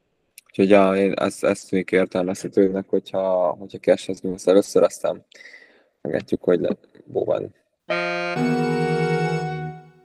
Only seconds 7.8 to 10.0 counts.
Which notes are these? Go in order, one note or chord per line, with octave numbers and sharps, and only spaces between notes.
F3 D#5
D#2 E3 B3 F#4 G#4 A#4 C#7 E7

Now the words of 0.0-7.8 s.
Úgyhogy ja, én ezt, ezt tűnik értelmezhetőnek, hogyha, hogyha cashhez nyúlsz először, aztán megetjük, hogy le, Bowen